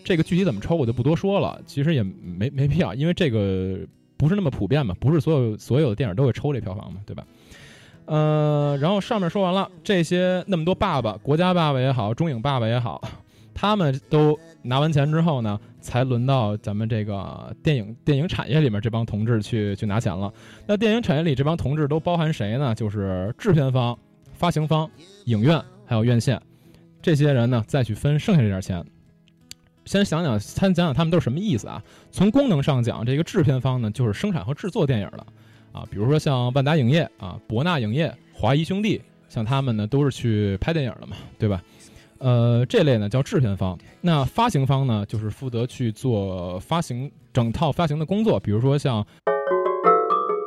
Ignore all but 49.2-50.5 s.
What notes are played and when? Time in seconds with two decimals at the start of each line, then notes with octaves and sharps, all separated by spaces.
49.27 G#4 C#5 E5 G#5
49.47 F#4 C#5
49.65 F#4 G4 D5
49.84 E4 G4 A4 B4 F5 E6
50.10 D6 D#6
50.29 G#4